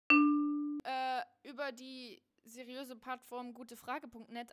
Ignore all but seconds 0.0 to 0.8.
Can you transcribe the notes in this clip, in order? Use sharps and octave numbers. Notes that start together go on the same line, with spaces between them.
D4